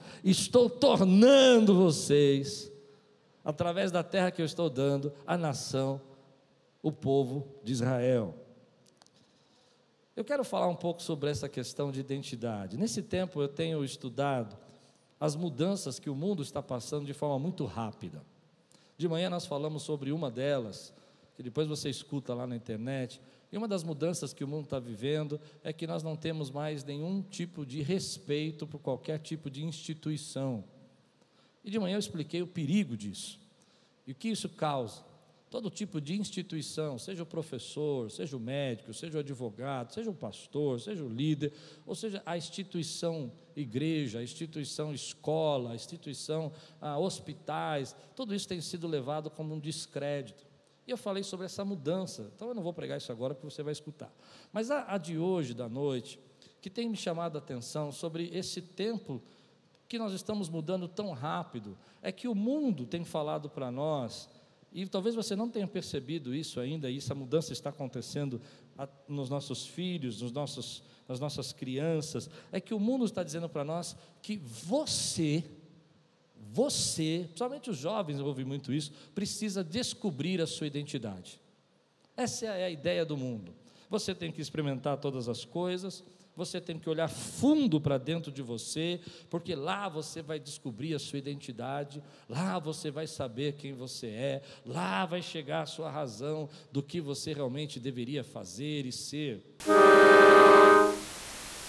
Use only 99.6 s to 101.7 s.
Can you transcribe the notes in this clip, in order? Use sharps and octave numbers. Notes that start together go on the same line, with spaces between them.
G3 G#3 D#4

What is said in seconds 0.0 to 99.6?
Estou tornando vocês através da terra que eu estou dando, a nação, o povo de Israel. Eu quero falar um pouco sobre essa questão de identidade. Nesse tempo eu tenho estudado as mudanças que o mundo está passando de forma muito rápida. De manhã nós falamos sobre uma delas, que depois você escuta lá na internet. E uma das mudanças que o mundo está vivendo é que nós não temos mais nenhum tipo de respeito por qualquer tipo de instituição. E de manhã eu expliquei o perigo disso. E o que isso causa? Todo tipo de instituição, seja o professor, seja o médico, seja o advogado, seja o pastor, seja o líder, ou seja, a instituição igreja, a instituição escola, a instituição ah, hospitais, tudo isso tem sido levado como um descrédito. E eu falei sobre essa mudança, então eu não vou pregar isso agora porque você vai escutar. Mas a, a de hoje, da noite, que tem me chamado a atenção sobre esse tempo que nós estamos mudando tão rápido, é que o mundo tem falado para nós, e talvez você não tenha percebido isso ainda, e essa mudança está acontecendo nos nossos filhos, nos nossos, nas nossas crianças, é que o mundo está dizendo para nós que você, você, principalmente os jovens ouvem muito isso, precisa descobrir a sua identidade. Essa é a ideia do mundo. Você tem que experimentar todas as coisas, você tem que olhar fundo para dentro de você, porque lá você vai descobrir a sua identidade, lá você vai saber quem você é, lá vai chegar a sua razão do que você realmente deveria fazer e ser.